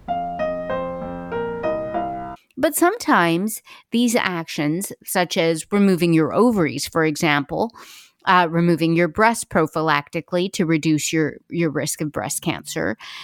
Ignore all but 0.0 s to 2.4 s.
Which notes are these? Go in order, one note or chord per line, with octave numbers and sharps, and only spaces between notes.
F2 F5
F2 D#5
F2 C5
F2
A#2 A#4
C2 D#5
C2 F5